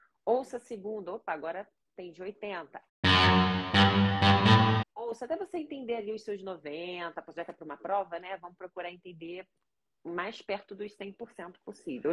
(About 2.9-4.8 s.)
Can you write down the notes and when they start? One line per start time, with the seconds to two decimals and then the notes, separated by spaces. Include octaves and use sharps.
3.04 F#2
3.74 G2
4.22 G2
4.46 A2